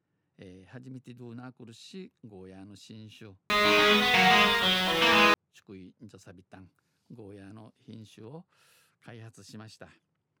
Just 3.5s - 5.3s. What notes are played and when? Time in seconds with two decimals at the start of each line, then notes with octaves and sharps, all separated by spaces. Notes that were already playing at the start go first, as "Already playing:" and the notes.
Already playing: G#3
3.65 D#3
3.78 C#4
3.90 B3
4.02 B3
4.14 F#3 A#3
4.31 G#3
4.63 F#3
4.88 E3
5.02 A#3
5.13 G#3